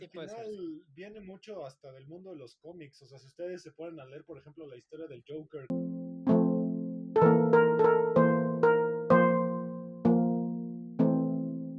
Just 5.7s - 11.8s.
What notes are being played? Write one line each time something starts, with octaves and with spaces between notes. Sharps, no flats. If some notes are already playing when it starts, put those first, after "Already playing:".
Already playing: F3 A3 C4
F3 A3 C4
A4
E3 A#3 A#4
A#4
A4
A#4
E3 A#3 C5
A#4
F3 A#3 C5
F3 A#3
E3 A3 C4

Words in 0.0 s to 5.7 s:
final viene mucho hasta del mundo de los cómics. O sea, si ustedes se ponen a leer, por ejemplo, la historia del Joker